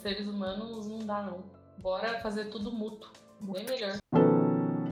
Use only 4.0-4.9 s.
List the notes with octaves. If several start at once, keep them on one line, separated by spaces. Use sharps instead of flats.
B2 D#3 F3 C#4 A4 B4